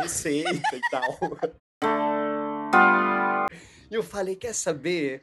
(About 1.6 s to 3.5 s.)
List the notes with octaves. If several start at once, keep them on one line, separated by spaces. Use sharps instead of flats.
D3 A3
G3 B3 F4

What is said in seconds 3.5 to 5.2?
E eu falei, quer saber?